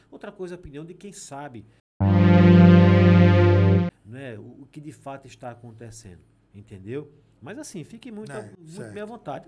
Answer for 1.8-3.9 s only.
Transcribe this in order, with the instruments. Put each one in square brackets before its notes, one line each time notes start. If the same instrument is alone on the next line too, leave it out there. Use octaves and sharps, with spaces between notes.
[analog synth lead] G2 [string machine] F3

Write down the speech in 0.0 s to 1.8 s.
Outra coisa é a opinião de quem sabe